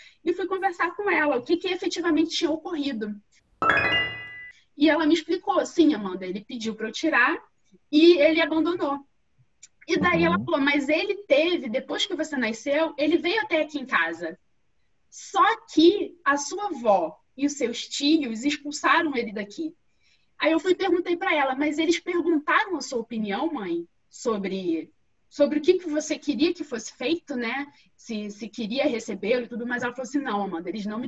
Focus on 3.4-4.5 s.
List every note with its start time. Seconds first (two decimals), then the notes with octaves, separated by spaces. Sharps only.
3.62 E6
3.70 G#6
3.77 D#7
3.84 B6
3.92 F7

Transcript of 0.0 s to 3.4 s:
e fui conversar com ela o que, que efetivamente tinha ocorrido.